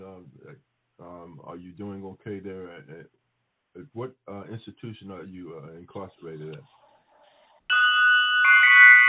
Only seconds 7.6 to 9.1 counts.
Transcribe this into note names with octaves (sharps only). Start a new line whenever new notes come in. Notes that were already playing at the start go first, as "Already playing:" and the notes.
D#6 F#6 E7 F#7
C#6 F#6 C7 D7
B6 C#7
C7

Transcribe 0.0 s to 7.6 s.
Uh, um, are you doing okay there? At, at, at what uh, institution are you uh, incarcerated at?